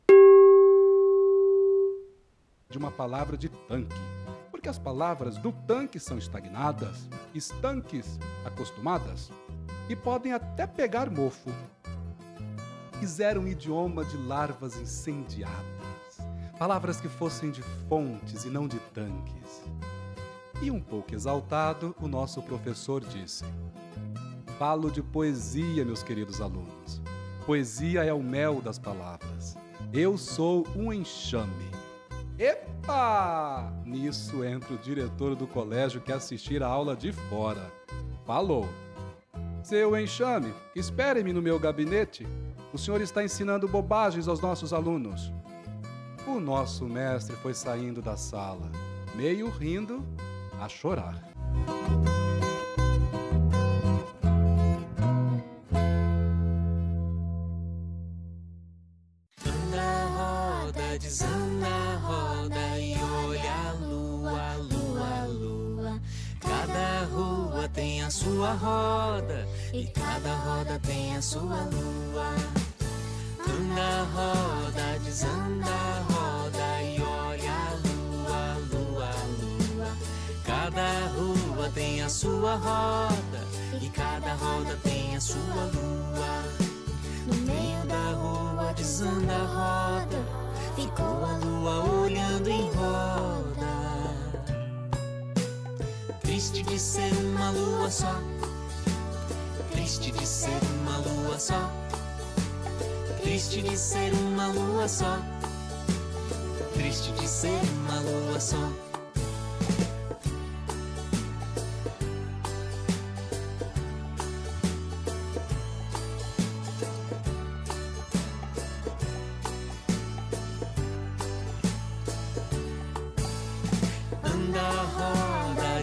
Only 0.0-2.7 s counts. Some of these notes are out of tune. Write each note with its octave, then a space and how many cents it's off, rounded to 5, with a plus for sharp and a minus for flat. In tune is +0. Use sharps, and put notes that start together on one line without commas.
G4 -5